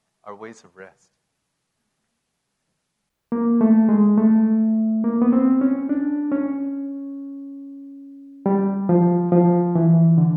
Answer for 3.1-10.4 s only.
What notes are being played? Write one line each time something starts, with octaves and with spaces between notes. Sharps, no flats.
A#3
A3
G#3
A3
A#3
B3
C4
C#4
D4
C#4
G3
F3
F3
E3
D3